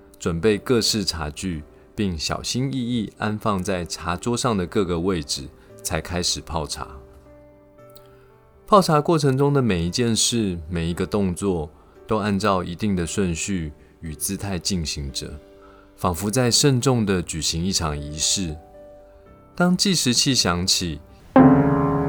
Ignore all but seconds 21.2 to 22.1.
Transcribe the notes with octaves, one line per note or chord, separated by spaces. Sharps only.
E1 D2 C#3 C4